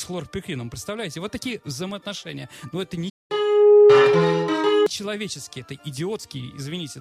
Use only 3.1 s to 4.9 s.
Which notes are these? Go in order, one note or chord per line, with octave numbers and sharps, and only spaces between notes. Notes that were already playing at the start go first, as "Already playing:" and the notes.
G#4
B2
E3
D#4
G#4